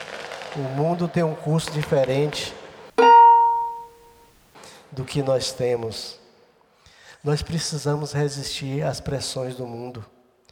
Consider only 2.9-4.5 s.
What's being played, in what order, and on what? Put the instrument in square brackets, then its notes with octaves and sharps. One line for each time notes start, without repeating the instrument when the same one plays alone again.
[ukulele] A#4 A#5